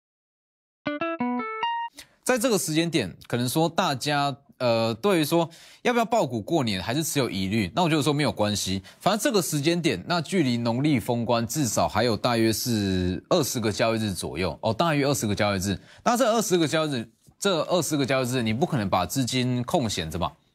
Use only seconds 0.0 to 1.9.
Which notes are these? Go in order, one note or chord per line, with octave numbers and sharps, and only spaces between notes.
D4
E4
B3
A4
A#5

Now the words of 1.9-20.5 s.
在这个时间点，可能说大家。呃，对于说要不要爆股过年，还是持有疑虑，那我就说没有关系，反正这个时间点，那距离农历封关至少还有大约是二十个交易日左右哦，大约二十个交易日。那这二十个交易日，这二十个交易日，你不可能把资金空闲着吧？